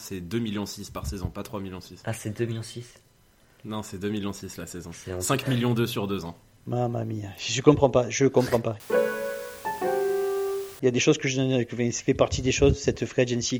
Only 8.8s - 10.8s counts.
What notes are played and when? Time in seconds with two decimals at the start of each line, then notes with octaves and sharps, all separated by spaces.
8.90 A3 B4 C#5
9.65 A5
9.81 F#4 G4 C5 G5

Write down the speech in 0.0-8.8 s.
C'est 2,6 millions par saison, pas 3,6 millions. Ah, c'est 2,6 millions Non, c'est 2,6 millions la saison. 5 millions 2 sur 2 ans. Mamma mia, je comprends pas, je comprends pas.